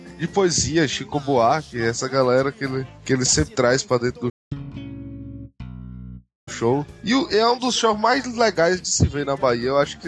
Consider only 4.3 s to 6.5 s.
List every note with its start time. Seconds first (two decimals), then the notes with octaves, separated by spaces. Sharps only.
4.51 E1 C#3
4.74 C2 A2 C#4
5.60 B1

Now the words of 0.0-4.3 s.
de, poesia, Chico Buarque, essa galera que ele, que ele sempre traz pra dentro do